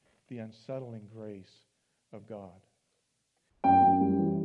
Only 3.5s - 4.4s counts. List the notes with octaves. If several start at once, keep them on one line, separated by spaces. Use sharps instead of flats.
F#2 G5
F#2
G3
E3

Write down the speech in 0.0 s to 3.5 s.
the unsettling grace of God.